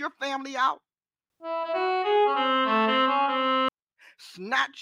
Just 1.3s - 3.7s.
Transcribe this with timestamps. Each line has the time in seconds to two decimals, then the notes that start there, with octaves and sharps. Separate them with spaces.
1.43 E4
1.64 E4
1.74 F#4
2.04 G#4
2.26 C#4
2.35 C4
2.66 A3
2.87 C4
3.07 C#4
3.28 C4